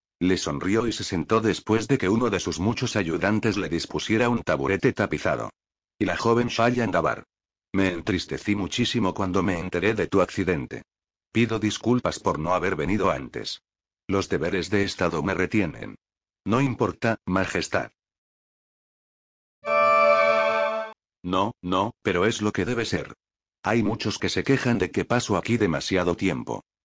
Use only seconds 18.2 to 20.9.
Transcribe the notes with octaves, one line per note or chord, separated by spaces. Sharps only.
A3 D5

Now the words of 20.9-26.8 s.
No, no, pero es lo que debe ser. Hay muchos que se quejan de que paso aquí demasiado tiempo.